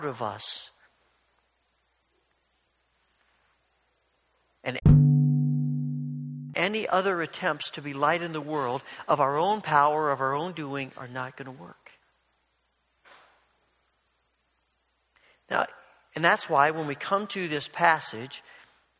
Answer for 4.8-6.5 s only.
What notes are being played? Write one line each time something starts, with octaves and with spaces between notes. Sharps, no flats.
D3 B3